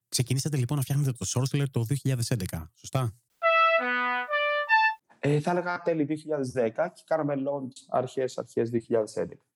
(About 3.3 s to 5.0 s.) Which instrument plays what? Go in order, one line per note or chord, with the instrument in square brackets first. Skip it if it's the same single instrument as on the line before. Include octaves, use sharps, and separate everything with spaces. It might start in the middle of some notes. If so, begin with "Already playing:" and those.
[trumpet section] E5
B3
D5
A5